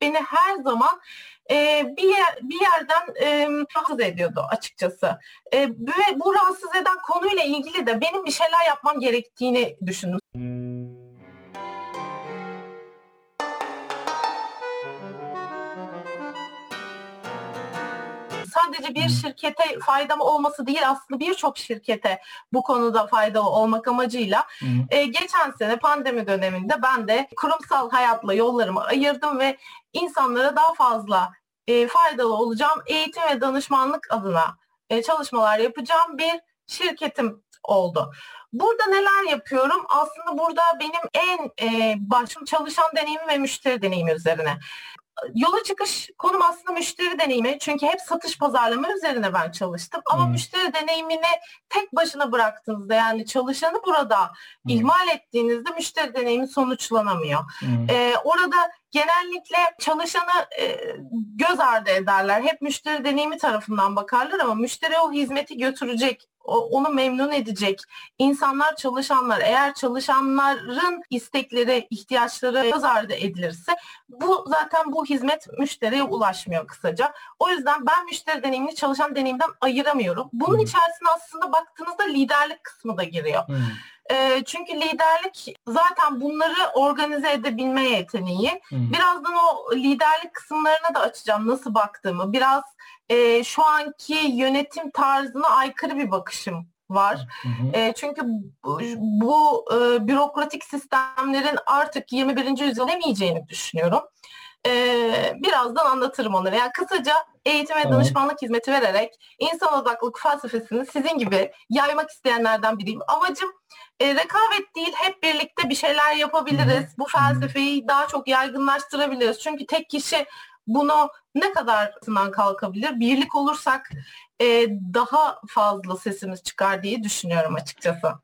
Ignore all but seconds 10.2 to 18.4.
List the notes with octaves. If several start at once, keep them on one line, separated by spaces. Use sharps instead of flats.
B2
F#2 C3
G3 F4 B4
D3 D#3 F#3 D#4 G4 C5
F#3 F#4 G#4 A#4
D4
C#3
C#3
D#4
A5
B4
C#3
G3
D3
F#4
D#4
F#3
F3
C5
D4
B5
G3 F#4 D#5 G5
B2 F3 F#3 A#3 C#4
F#3 B3 C4
F3 A#3 B3 D4 D#4 F#4
C#3 E3 G3 G#4 A4 F#5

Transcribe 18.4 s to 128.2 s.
Sadece bir şirkete faydam olması değil aslında birçok şirkete bu konuda faydalı olmak amacıyla e, geçen sene pandemi döneminde ben de kurumsal hayatla yollarımı ayırdım ve insanlara daha fazla e, faydalı olacağım eğitim ve danışmanlık adına e, çalışmalar yapacağım bir şirketim oldu. Burada neler yapıyorum? Aslında burada benim en e, başım çalışan deneyimi ve müşteri deneyimi üzerine. Yola çıkış konum aslında müşteri deneyimi. Çünkü hep satış pazarlama üzerine ben çalıştım. Ama hmm. müşteri deneyimini tek başına bıraktığınızda yani çalışanı burada hmm. ihmal ettiğinizde müşteri deneyimi sonuçlanamıyor. Hmm. Ee, orada genellikle çalışanı e, göz ardı ederler. Hep müşteri deneyimi tarafından bakarlar ama müşteri o hizmeti götürecek onu memnun edecek insanlar çalışanlar eğer çalışanların istekleri ihtiyaçları göz ardı edilirse bu zaten bu hizmet müşteriye ulaşmıyor kısaca. O yüzden ben müşteri deneyimini çalışan deneyimden ayıramıyorum. Bunun hmm. içerisine aslında baktığınızda liderlik kısmı da giriyor. Hmm. E, çünkü liderlik zaten bunları organize edebilme yeteneği. Hı. Birazdan o liderlik kısımlarına da açacağım nasıl baktığımı. Biraz e, şu anki yönetim tarzına aykırı bir bakışım var. Hı hı. E, çünkü bu, bu e, bürokratik sistemlerin artık 21. yüzyıl demeyeceğini düşünüyorum. E, birazdan anlatırım onları. Yani kısaca eğitim ve danışmanlık hizmeti vererek insan odaklık felsefesini sizin gibi yaymak isteyenlerden biriyim. Amacım e, rekabet değil hep birlikte bir şeyler yapabiliriz. Bu felsefeyi daha çok yaygınlaştırabiliriz. Çünkü tek kişi bunu ne kadar kalkabilir? Birlik olursak e, daha fazla sesimiz çıkar diye düşünüyorum açıkçası.